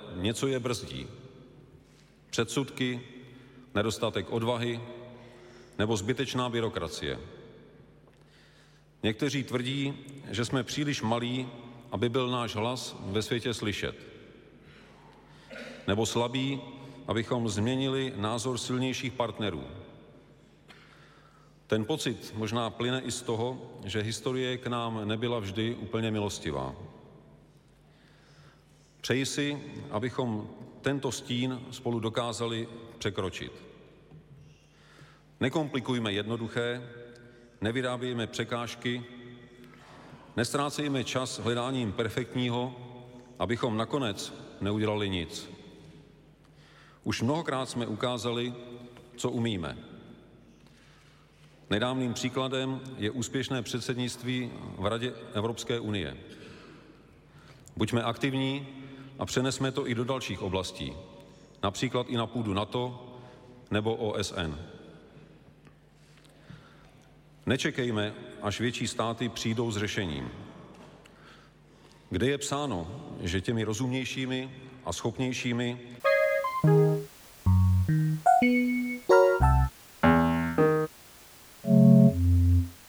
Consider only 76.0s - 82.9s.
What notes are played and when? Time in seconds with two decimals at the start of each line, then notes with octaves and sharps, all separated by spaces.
76.04 C#5 D#5 G#6 C7
76.44 C6
76.64 D#3 G#4
77.46 F#2
77.89 D#3
78.26 F5 F#5
78.42 B3 C#7
79.09 F#4 A#4 C#5 A#5 B5 F6
79.40 C2 C3 F#5 A5 E6
80.03 E2
80.58 D#3
81.66 C#3 F#3 A3
82.10 F2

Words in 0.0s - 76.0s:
něco je brzdí. Předsudky, nedostatek odvahy nebo zbytečná byrokracie. Někteří tvrdí, že jsme příliš malí, aby byl náš hlas ve světě slyšet. Nebo slabí, abychom změnili názor silnějších partnerů. Ten pocit možná plyne i z toho, že historie k nám nebyla vždy úplně milostivá. Přeji si, abychom tento stín spolu dokázali překročit. Nekomplikujme jednoduché, nevyrábějme překážky, nestrácejme čas hledáním perfektního, abychom nakonec neudělali nic. Už mnohokrát jsme ukázali, co umíme. Nedávným příkladem je úspěšné předsednictví v Radě Evropské unie. Buďme aktivní a přenesme to i do dalších oblastí, například i na půdu NATO nebo OSN. Nečekejme, až větší státy přijdou s řešením. Kde je psáno, že těmi rozumnějšími a schopnějšími